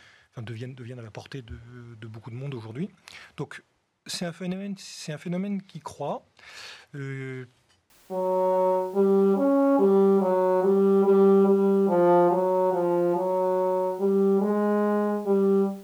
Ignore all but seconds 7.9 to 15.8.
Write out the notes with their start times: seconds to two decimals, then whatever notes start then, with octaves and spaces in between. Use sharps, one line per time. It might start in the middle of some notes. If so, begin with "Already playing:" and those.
8.11 F#3
8.95 G3
9.37 C#4
9.79 G3
10.21 F#3
10.63 G3
11.05 G3
11.47 G3
11.89 F3
12.31 F#3
12.73 F3
13.15 F#3
13.99 G3
14.41 G#3
15.25 G3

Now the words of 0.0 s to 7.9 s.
deviennent, à la portée de, beaucoup de monde aujourd'hui. Donc c'est un phénomène, un phénomène qui croît. Euh,